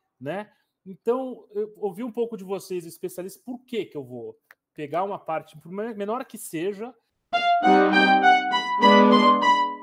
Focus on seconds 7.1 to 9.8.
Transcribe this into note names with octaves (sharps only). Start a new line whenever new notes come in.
F5
G3 C4 D#4 F#5
G5
F#5
B5
G#3 B3 D4 B5
C6
B5